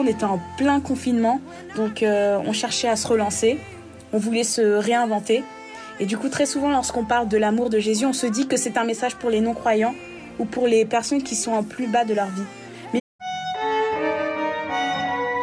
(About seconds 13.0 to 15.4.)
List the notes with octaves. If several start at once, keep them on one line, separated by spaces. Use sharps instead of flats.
F#5
C#4 A4
D#4 D5
D#4 A#4
C#4 F#5
B4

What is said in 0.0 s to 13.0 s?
on était en plein confinement, donc euh, on cherchait à se relancer, on voulait se réinventer. Et du coup très souvent lorsqu'on parle de l'amour de Jésus, on se dit que c'est un message pour les non-croyants ou pour les personnes qui sont en plus bas de leur vie. Mais